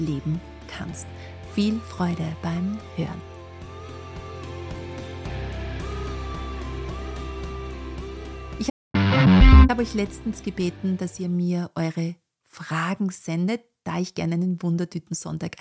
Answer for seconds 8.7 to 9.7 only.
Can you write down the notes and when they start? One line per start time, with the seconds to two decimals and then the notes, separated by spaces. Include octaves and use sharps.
8.95 G2
9.12 C#3 C4
9.27 F#2
9.41 F#1 C4
9.52 C#2